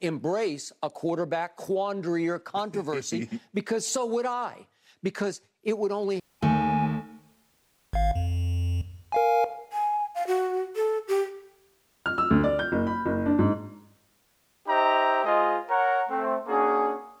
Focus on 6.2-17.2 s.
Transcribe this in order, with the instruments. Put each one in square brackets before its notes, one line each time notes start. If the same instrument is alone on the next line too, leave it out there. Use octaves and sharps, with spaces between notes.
[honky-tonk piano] D#2 [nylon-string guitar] A3 [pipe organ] G#5
[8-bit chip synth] G#1 F5
F2
A#4 F5 G#5
[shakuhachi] G#5
F5
F#4
A4
G4
[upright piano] F6
E6
D2
D5
G6
F#1
B5
F#1
D4
G#2
[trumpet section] D#4 G4 C5 D#5 E5 A#5
G#3 F4 G#4 C5 D#5
A#4 C#5 F#5 A#5
A3 C4
A#3 C#4 D4 F#4 G#4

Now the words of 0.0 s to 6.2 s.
embrace a quarterback quandary or controversy because so would I. Because it would only